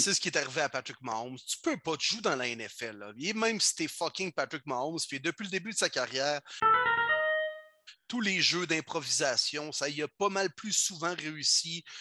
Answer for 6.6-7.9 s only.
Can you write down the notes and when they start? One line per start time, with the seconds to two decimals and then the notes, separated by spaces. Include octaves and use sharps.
6.62 A4
6.74 B4
6.86 A#4
6.97 A#4
7.09 D#5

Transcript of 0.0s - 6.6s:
C'est ce qui est arrivé à Patrick Mahomes. Tu peux pas, tu joues dans la NFL. Là. Et même si t'es fucking Patrick Mahomes, puis depuis le début de sa carrière,